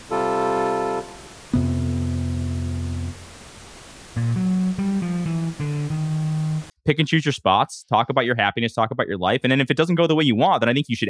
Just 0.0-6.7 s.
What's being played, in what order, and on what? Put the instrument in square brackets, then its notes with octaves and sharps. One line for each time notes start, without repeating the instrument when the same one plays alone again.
[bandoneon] C3 G3 F4 A4
[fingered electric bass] F2 C3 B3
[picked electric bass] A#2
F#3
G3
F3
E3
D3
D#3